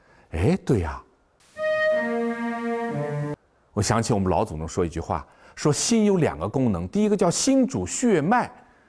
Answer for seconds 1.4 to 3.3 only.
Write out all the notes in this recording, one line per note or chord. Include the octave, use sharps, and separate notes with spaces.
D#5
A#3
D3